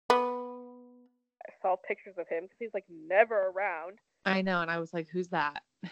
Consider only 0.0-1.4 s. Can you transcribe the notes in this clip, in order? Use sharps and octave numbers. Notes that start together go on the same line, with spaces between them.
B3